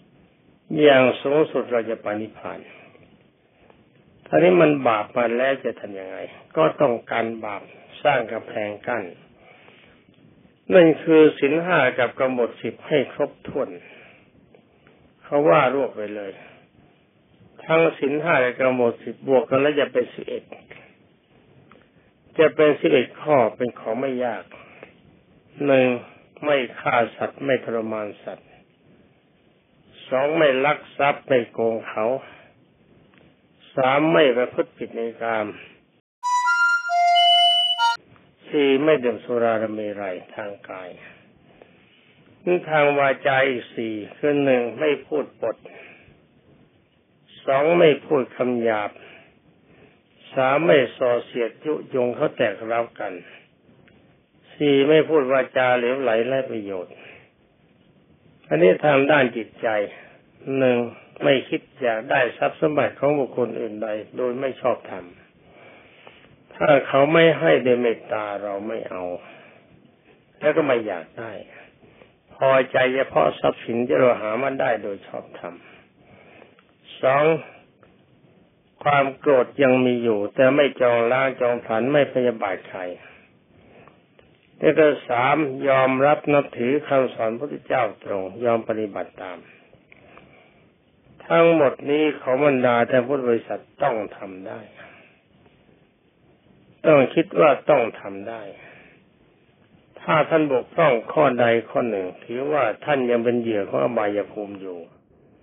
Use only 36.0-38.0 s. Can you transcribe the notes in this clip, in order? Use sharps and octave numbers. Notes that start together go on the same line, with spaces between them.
B5
F6
F5
F#7
A#5 F6